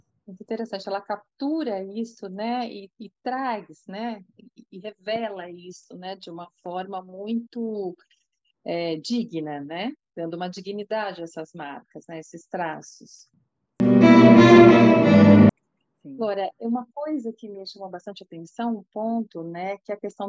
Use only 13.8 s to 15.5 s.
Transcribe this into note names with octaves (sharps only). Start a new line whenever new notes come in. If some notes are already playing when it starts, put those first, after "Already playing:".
Already playing: B2 G3 A#3
E4
F4
E4
G#2 E3 G3 A#3 D4